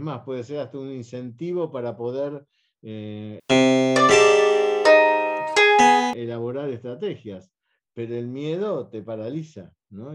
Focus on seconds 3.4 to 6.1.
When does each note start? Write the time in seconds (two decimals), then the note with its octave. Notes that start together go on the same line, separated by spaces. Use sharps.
3.50 C3
3.96 D5
4.09 G#2 G4 A5
4.85 D#4
5.57 G#4
5.79 B3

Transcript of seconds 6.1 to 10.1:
elaborar estrategias, pero el miedo te paraliza, ¿no?